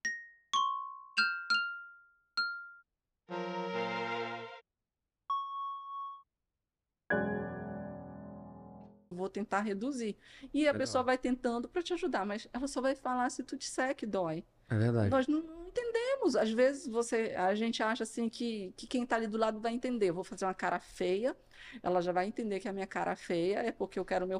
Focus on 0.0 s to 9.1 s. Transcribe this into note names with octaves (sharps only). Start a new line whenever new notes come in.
A#6
C6 C#6
F6 G6 E7 F7
F6 F7
F6
F3 F#3 A#4
A#2 C5 F5
C#6
E1 F#2 G#3 D5 F#6 G#6